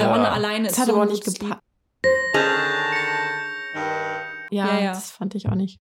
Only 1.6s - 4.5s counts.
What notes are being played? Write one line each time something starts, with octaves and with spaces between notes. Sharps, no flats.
C5 A#6
D3 D#3 C#4 G#4 D#5 A5 G6 F7
A#6 C#7
G2 D#3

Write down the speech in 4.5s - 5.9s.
Ja, ja, ja, das fand ich auch nicht.